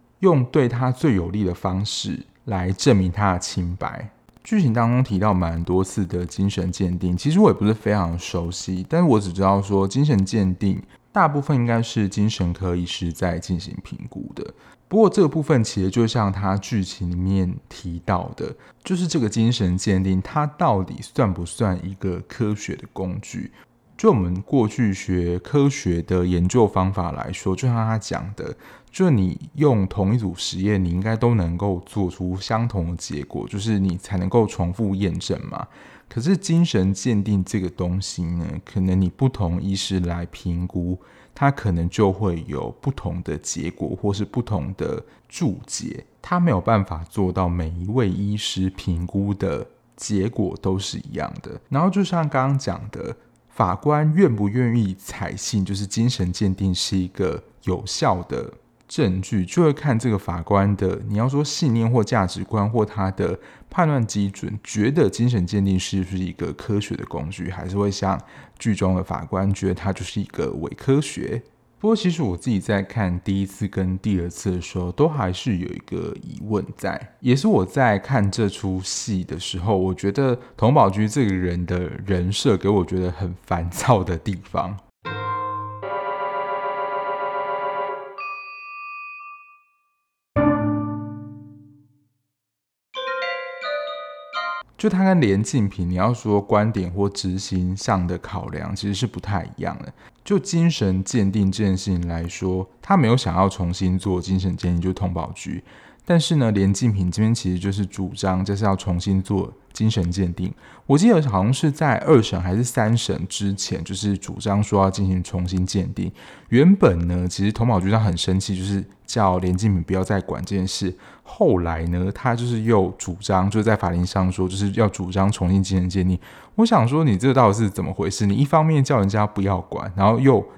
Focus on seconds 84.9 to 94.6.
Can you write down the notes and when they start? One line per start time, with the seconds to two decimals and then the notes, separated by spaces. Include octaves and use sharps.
85.05 G#2 A#4 C5
85.83 G4 G#4 C#5 D5 F5 B5
88.18 D6 D#7
90.36 A2 C3 D4 D5
92.94 B4 C5 C6 D7
93.07 F6 A#6 D#7
93.22 C#5 F5 B6 C7 D7 F7
93.61 D5 E5 D#6 F#6 D7
93.87 D#6
94.33 D#5 F5 C6 D#6 F6 D7